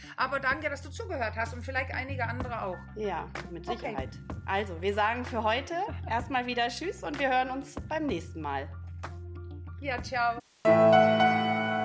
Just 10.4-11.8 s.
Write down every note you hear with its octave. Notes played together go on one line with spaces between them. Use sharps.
A2 E3 A3 E5
F#5
F#5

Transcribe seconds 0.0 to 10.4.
Aber danke, dass du zugehört hast und vielleicht einige andere auch. Ja, mit Okay. Sicherheit. Also, wir sagen für heute erstmal wieder Tschüss und wir hören uns beim nächsten Mal. Ja, ciao.